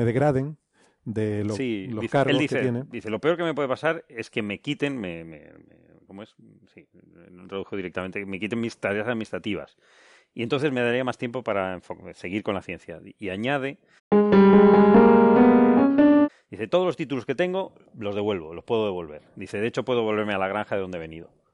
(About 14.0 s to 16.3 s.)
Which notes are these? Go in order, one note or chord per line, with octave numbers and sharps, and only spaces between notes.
G#3
G3
G#3
G#3
A#3
B3
C#4
D4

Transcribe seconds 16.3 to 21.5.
dice, todos los títulos que tengo los devuelvo, los puedo devolver. Dice, de hecho puedo volverme a la granja de donde he venido.